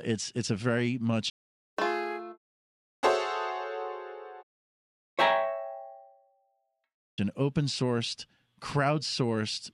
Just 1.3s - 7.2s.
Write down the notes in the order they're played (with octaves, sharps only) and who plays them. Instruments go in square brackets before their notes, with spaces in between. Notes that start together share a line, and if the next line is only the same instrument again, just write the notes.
[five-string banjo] A3 F4 [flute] G#4
[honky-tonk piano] F#4 G#4 A4 C5 C#5 E5
[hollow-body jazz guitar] C#5 E5 G5 G#5 A#5